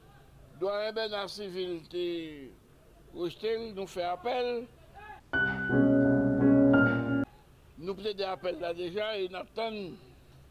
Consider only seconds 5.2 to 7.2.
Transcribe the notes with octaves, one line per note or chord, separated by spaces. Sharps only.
C2 F#6
B2 G#3 C#4
C2
B2 G#3 C#4
A#2 F6
C#4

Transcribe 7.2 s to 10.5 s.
Nous plaidons appel là déjà et nous attendons